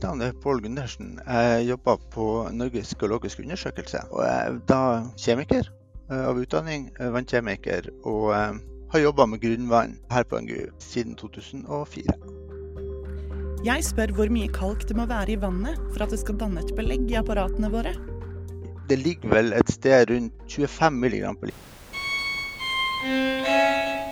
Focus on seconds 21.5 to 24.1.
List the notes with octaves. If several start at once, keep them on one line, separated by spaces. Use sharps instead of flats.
C#6
C6
C4
C#4 E5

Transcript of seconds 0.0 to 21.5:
navn er Pål Gundersen. Jeg jobber på Norges geologiske undersøkelse. Og jeg er da kjemiker eh, av utdanning, eh, vannkjemiker, og har jobba med grunnvann her på NGU siden 2004. Jeg spør hvor mye kalk det må være i vannet for at det skal danne et belegg i apparatene våre. Det ligger vel et sted rundt 25 mg per